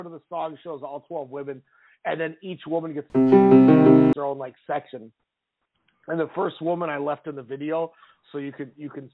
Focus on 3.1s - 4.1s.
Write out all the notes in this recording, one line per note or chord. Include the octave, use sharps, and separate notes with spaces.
C3
G3
C3
D#3
C3